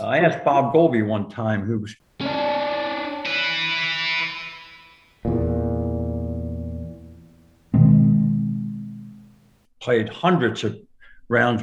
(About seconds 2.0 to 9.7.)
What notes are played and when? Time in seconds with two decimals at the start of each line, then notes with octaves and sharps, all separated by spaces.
2.21 C#4 D4
3.25 E4 B4
5.25 E2 A#2
7.74 B2 D#3 G#3 C4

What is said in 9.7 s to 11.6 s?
played hundreds of rounds